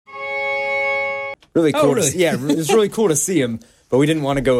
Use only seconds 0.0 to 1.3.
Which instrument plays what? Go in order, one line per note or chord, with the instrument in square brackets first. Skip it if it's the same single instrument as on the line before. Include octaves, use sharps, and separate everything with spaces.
[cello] G#4 C#5